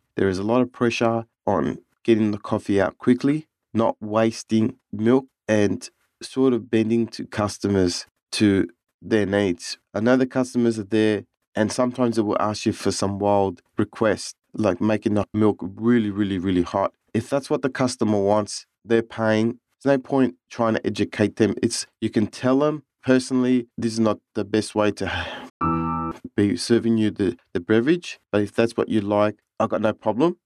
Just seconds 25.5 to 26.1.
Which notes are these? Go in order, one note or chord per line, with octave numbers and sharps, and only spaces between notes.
E2 D6 E6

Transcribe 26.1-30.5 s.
be serving you the, the beverage. But if that's what you like, I've got no problem.